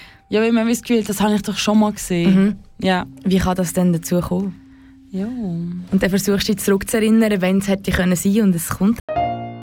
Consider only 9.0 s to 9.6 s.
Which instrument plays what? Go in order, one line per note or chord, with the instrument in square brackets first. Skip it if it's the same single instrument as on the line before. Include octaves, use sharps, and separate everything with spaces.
[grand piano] D#5
A#1 F5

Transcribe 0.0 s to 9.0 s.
ja, weil man das Gefühl, das habe ich doch schon mal gesehen. mhm. Ja. Wie kann das denn dazu kommen? Ja. Und dann versuchst du dich zurückzuerinnern, wenn es hätte können sein und es kommt